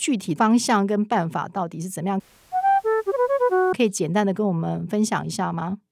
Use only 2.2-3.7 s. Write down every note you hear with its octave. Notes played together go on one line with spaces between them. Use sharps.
F#5
G5
A4
G4
C#5
B4
C#5
B4
F#4